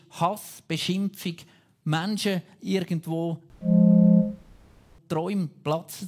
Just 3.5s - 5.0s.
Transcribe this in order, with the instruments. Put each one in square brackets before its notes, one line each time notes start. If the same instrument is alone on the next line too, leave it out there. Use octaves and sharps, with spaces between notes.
[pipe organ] F3 G#3